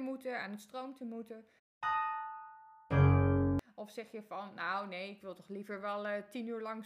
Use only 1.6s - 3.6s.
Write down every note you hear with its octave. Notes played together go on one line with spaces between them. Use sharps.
A5 A#5 D#6 F#6
F#1 C#3 G#4 D6 G6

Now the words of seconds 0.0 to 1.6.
moeten, aan het stroom te moeten?